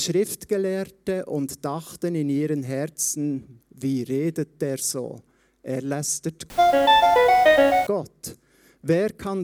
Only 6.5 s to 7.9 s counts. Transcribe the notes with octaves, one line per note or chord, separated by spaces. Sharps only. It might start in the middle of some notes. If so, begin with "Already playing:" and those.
F5
C#4
A5
F5
B4
F#5
D#5
C#4
F#5